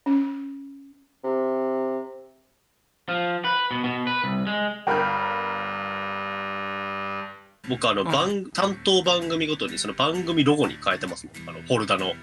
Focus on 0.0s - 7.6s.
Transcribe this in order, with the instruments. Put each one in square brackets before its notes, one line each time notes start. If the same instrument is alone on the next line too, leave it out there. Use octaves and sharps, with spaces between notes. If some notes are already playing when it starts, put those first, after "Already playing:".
[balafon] C#4
[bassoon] C3
[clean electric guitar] F3
B4
B2
B2
B4
C2
G#3
[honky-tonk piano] G1 A#4 B5 [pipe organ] G2 [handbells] G5 G6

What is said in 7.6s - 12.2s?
僕、あの、うん番、担当番組ごとにその番組ロゴに変えてますもん。あの、フォルダの。